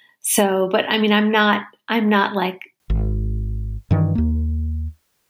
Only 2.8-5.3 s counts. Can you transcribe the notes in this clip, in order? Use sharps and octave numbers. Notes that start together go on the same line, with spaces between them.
G#1
G2 D#3 E3
D#2 A#3